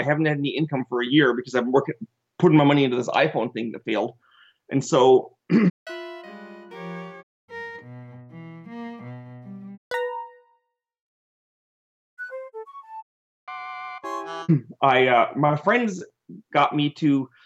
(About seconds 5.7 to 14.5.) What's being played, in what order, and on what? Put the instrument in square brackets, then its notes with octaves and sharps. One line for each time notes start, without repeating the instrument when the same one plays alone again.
[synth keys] F4 B5 F#6 [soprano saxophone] E5
[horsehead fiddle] G3 G#3 [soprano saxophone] D#5
[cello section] F3 [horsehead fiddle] G4 C#5 [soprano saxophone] A#4
[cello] A#4
B2
E3
A#3
B2
G3
[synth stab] B4 A#5
[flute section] F#6
C5
A4
C#6
A5
[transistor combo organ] F#5 C6 D6
[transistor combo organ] E4 G4 G#5 [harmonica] C#5 C6
[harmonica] E3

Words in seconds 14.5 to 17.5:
I uh, my friends got me to.